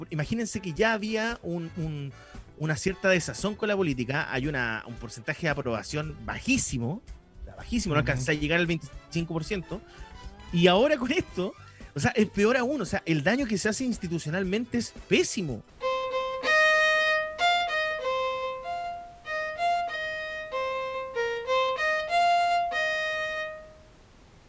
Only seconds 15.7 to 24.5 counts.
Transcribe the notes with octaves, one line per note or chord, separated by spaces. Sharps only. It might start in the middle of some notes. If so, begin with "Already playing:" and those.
C5
C5
D#5
F5
D#5
C5
F5
D#5
F5
D#5
C5
A#4
C5
D#5
F5
D#5